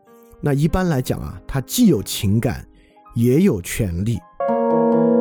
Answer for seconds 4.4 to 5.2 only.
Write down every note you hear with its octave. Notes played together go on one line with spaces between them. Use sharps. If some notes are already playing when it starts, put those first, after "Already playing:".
Already playing: C#5 F5
A#3
E3
E3